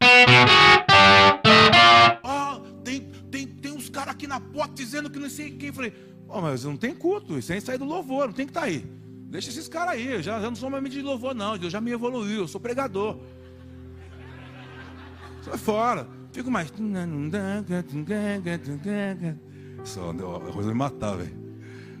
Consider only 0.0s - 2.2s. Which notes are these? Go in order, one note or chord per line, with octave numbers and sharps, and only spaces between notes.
B3
B2
F#4 G#4
D4 G4
A3 D#5
F4 D5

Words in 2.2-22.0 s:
Ah, tem, tem, tem uns caras aqui na porta dizendo que não sei quem. Falei, oh, mas não tem culto, isso aí sair do louvor, não tem que estar tá aí. Deixa esses caras aí, eu já, não sou mais de louvor, não. Eu já me evoluiu, eu sou pregador. Sai fora. Fico mais. Só a coisa me matar, velho.